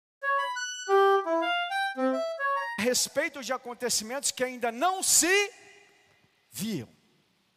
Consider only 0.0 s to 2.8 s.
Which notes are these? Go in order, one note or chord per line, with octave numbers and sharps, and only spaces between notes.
C#5
B5
F#6
G4
E4
F5
G5
C4
E5
C#5
A#5